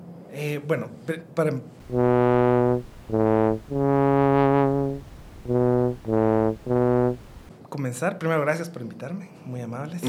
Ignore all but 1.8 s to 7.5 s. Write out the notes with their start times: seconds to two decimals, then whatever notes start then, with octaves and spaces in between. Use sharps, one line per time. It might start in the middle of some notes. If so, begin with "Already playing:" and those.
1.92 B2
3.10 A2
3.71 C#3
5.47 B2
6.07 A2
6.67 B2